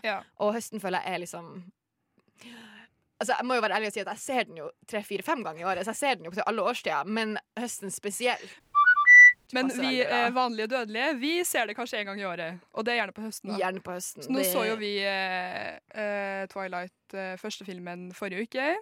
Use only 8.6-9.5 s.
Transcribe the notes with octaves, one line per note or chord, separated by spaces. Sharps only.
D6
F#6
D6
B6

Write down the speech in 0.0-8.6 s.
Ja. Og høsten føler jeg er liksom Altså, Jeg må jo være ærlig og si at jeg ser den jo tre-fire-fem ganger i året. Så jeg ser den jo til alle årstider, men høsten spesielt.